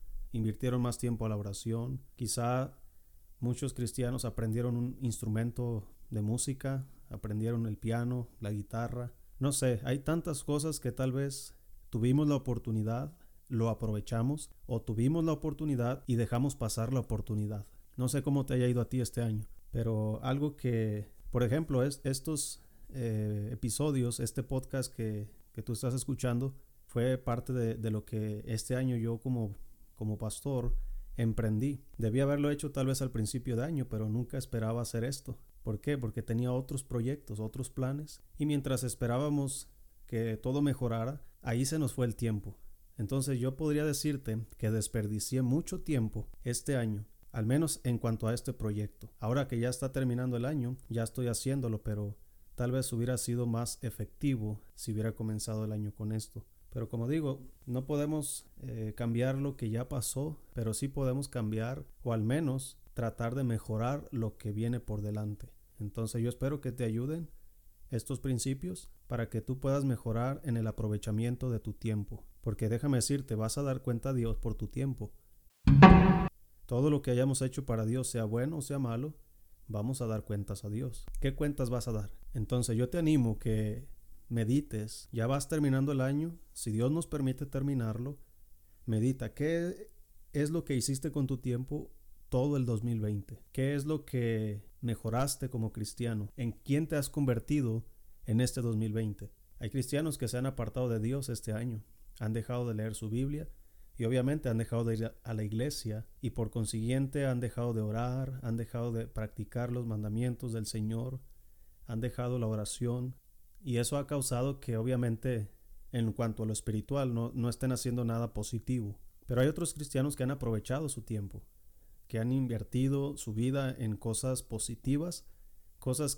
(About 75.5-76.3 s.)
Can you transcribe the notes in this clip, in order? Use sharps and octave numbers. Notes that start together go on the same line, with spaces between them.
C#3
F#3
E3